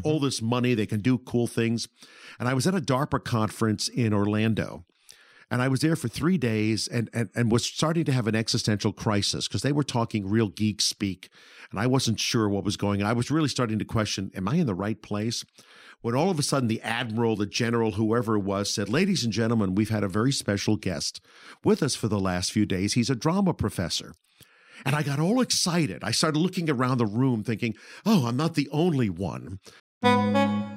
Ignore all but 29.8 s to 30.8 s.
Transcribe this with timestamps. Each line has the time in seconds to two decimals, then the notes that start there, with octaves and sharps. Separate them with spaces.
30.03 G#2 B3
30.34 C#4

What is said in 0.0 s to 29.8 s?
all this money, they can do cool things. And I was at a DARPA conference in Orlando. And I was there for three days and, and, and was starting to have an existential crisis because they were talking real geek speak. And I wasn't sure what was going on. I was really starting to question, am I in the right place? when all of a sudden the admiral, the general, whoever it was said, Ladies and gentlemen, we've had a very special guest with us for the last few days. He's a drama professor. And I got all excited. I started looking around the room thinking, oh, I'm not the only one.